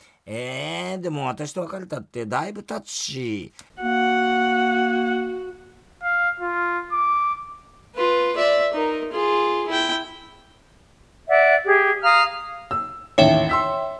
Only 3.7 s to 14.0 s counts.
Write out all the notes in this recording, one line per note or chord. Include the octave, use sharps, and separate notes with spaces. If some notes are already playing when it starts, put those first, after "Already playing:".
A#3 F#4 F#5
F5
F4
D6
F4 B4
D5 E5
D#4 A#4
F4 G#4
E4 G5
D5 E5 F#5
G4 G#4
F5 A#5 D#6 F6
E6
A1 D#2 C#5 E5 G5
C6 E6 B6